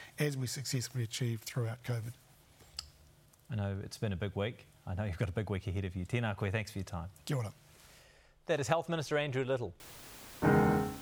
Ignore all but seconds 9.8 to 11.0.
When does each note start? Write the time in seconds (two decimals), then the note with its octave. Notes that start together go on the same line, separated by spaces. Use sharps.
10.42 F#1 E2 D#3 G#3 D#4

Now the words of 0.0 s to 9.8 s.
as we successfully achieved throughout COVID. I know it's been a big week. I know you've got a big week ahead of you. Tēnā koe, thanks for your time. Kia ora. That is Health Minister Andrew Little.